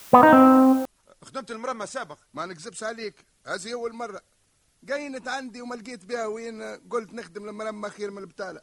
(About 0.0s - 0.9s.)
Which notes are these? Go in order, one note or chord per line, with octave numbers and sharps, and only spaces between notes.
B3
D#4
C4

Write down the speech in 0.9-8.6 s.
خدمت المرمى سابق. ما نكذبش عليك هذه أول مرة. قينت عندي وما لقيت بها وين قلت نخدم المرمى خير من البتالة.